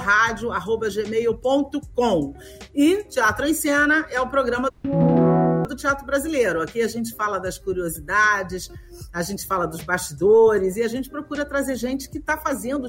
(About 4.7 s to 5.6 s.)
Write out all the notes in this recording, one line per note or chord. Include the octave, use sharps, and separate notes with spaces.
C#4
E3
B3
E4
F#4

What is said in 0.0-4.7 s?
rádio, arroba gmail gmail.com. E Teatro em Cena é o programa